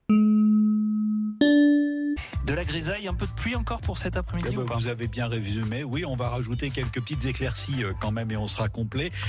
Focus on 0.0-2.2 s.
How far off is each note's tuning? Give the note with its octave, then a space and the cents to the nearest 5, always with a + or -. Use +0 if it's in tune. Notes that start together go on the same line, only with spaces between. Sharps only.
G#3 +45
D4 -15